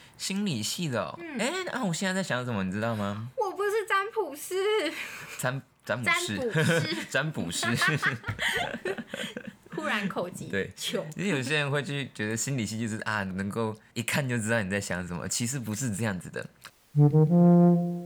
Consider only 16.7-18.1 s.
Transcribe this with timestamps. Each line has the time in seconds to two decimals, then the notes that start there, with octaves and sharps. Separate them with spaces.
16.95 D3
17.12 D#3
17.28 F3